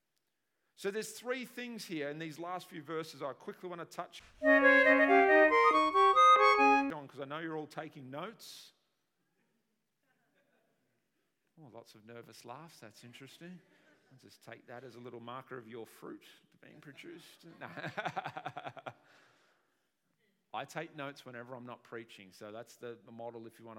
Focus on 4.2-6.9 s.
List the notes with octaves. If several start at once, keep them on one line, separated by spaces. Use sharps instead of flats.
C#4 D#5
C5 C#5
C#4 D#5
D#5
G4 F5
D#4 D#5
A#4 C6
D#6
D#4 C#6
G4 C#6
C5 D#6
G#4 C#6
C#4 G#5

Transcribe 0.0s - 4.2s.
So there's three things here in these last few verses I quickly want to touch